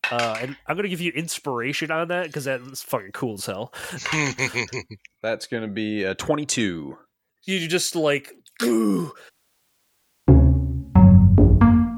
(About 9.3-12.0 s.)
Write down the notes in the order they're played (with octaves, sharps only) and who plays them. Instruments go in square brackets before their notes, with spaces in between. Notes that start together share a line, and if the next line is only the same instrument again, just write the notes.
[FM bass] D2 [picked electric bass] C3 C#4
[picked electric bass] G1 F2 [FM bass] F#3
[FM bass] A#1
A#3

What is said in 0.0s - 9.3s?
Uh, and I'm gonna give you inspiration on that because that's fucking cool as hell. That's gonna be a twenty-two. You just like goo,